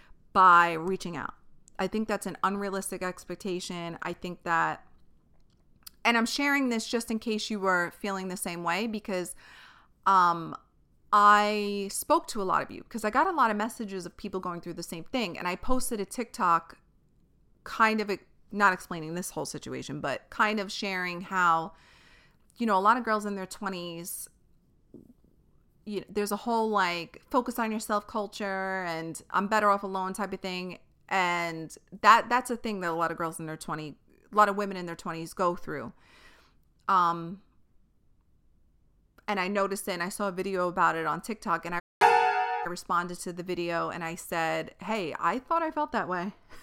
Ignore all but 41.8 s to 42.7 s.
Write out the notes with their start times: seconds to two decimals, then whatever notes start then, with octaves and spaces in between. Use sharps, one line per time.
42.01 G#4 A#4 F#5 G#5 A5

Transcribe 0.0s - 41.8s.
by reaching out. I think that's an unrealistic expectation. I think that and I'm sharing this just in case you were feeling the same way because um I spoke to a lot of you because I got a lot of messages of people going through the same thing. And I posted a TikTok kind of not explaining this whole situation, but kind of sharing how, you know, a lot of girls in their 20s, you know, there's a whole like focus on yourself culture and I'm better off alone type of thing. And that that's a thing that a lot of girls in their 20, a lot of women in their 20s go through. Um, and I noticed it and I saw a video about it on TikTok and I